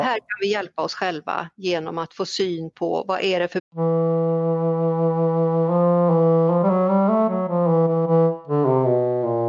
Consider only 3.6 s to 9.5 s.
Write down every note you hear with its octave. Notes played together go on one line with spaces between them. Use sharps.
E3
F3
E3
F3
G3
F#3
G3
A3
F#3
F3
E3
E3
E3
D3
C3
B2
A#2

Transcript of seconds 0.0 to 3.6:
här kan vi hjälpa oss själva genom att få syn på vad är det för